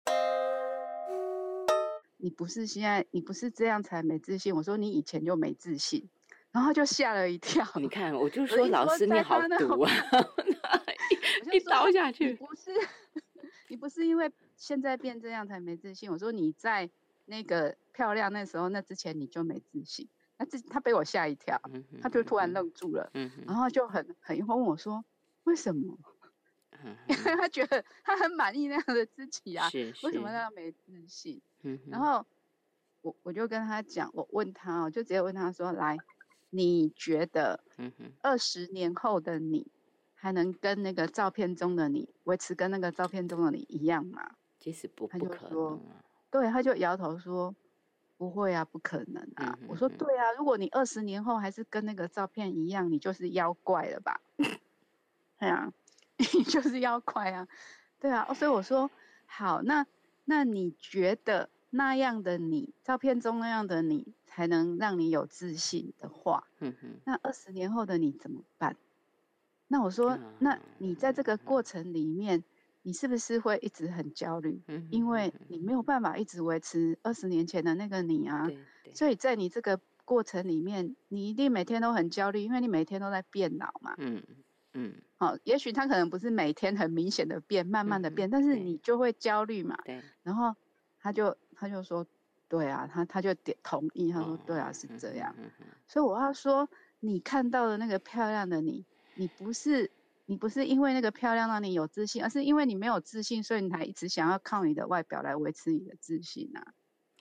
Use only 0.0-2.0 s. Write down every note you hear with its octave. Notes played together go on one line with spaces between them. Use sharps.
C4 C5 D#5 F5 D#6
F#4
A4 D#5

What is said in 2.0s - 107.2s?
：“你不是现在，你不是这样才没自信。”我说：“你以前就没自信。”然后就吓了一跳。你看，我就说老师你好毒啊！一刀下去。不是，你不是因为现在变这样才没自信。我说你在那个漂亮那时候那之前你就没自信。那这他被我吓一跳，他就突然愣住了，然后就很很问我说：“为什么？”因 为他觉得他很满意那样的自己啊，为什么那样没自信？然后我我就跟他讲，我问他我，就直接问他说：“来，你觉得二十年后的你还能跟那个照片中的你维持跟那个照片中的你一样吗？”其实不不可能。对，他就摇头说：“不会啊，不可能啊。”我说：“对啊，如果你二十年后还是跟那个照片一样，你就是妖怪了吧？”对啊。你 就是要快啊，对啊，所以我说好，那那你觉得那样的你，照片中那样的你，才能让你有自信的话，嗯哼，那二十年后的你怎么办？那我说，那你在这个过程里面，你是不是会一直很焦虑？嗯，因为你没有办法一直维持二十年前的那个你啊，所以在你这个过程里面，你一定每天都很焦虑，因为你每天都在变老嘛，嗯。嗯，好，也许他可能不是每天很明显的变，慢慢的变，但是你就会焦虑嘛。对。然后他就他就说，对啊，他他就点同意，他说对啊，是这样。嗯所以我要说，你看到的那个漂亮的你，你不是你不是因为那个漂亮让你有自信，而是因为你没有自信，所以你才一直想要靠你的外表来维持你的自信啊。